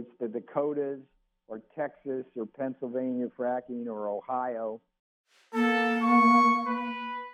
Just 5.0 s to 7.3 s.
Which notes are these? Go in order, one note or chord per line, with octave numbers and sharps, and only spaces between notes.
A#3 A4
C#6
B4